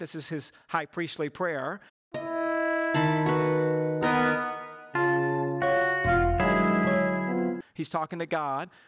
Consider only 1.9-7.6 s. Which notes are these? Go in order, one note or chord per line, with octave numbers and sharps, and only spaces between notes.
E4 D#5
D#3 A5 B5
F#4 B4
B3 A#4 D#5 G#5
C#3 F4 A5
F#4 C#5 F5
E1 F4
G2 D#3 F#3 G#3 E4 G#4 E5
D3 C#5
B3 C4 F4